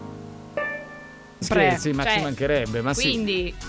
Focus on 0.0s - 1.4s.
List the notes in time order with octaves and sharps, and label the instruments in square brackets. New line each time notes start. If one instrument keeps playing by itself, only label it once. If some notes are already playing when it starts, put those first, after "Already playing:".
Already playing: [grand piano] G#1 G#2 D#3 A#3
[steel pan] D5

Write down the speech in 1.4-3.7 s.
Sempre. scherzi, ma Cioè, ci mancherebbe, ma sì. Quindi,